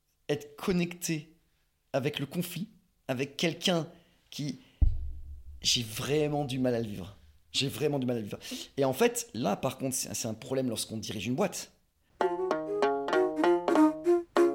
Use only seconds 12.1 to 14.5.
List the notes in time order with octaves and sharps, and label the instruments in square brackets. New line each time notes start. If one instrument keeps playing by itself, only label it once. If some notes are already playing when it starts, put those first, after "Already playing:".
[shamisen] F3 [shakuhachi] F#4
[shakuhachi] F4
F#4
[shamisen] D#3
[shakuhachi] G#4
[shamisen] C#3
F3
[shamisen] D#3 [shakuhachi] F#4
[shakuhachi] D#4
[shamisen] F3 [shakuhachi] F4
[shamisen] C#3 [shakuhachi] F4
[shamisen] D#3 [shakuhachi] D#4
[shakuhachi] F4
[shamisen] C#3 [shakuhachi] F4